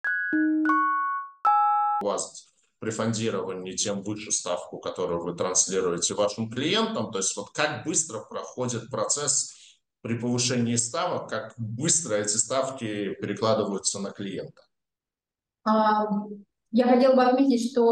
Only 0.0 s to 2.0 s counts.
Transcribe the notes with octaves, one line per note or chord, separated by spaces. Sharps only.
F#6 G#6
D#4
C#6 F#6
G#5 E6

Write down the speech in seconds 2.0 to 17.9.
вас при фондировании, тем выше ставку, которую вы транслируете вашим клиентам. То есть вот как быстро проходит процесс при повышении ставок, как быстро эти ставки перекладываются на клиента? А, я хотела бы отметить, что